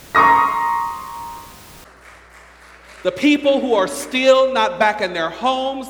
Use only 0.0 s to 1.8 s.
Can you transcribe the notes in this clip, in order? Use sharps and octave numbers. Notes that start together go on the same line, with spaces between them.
A#5 C6 C#6 D#6 A#6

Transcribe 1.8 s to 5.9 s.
The people who are still not back in their homes,